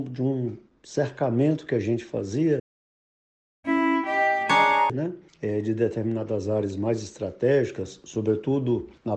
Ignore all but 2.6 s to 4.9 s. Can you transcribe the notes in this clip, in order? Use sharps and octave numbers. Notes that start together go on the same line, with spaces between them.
C#4 E4
G4 D#5
D4 G#4 C#5 A#5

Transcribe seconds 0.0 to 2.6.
de um cercamento que a gente fazia,